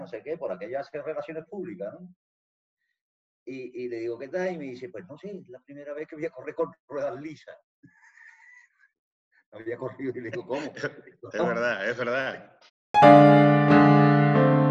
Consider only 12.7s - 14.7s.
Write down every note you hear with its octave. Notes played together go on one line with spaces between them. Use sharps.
G#5
D3 G#3 D4 D5 F5
D3 G#3 D4
D3 A3 C4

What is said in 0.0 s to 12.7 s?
No sé qué, por aquellas relaciones públicas, ¿no? Y, le digo, ¿qué tal? Y me dice, pues no sé, es la primera vez que voy a correr con ruedas lisas. había corrido y le digo, ¿cómo? Es verdad, es verdad.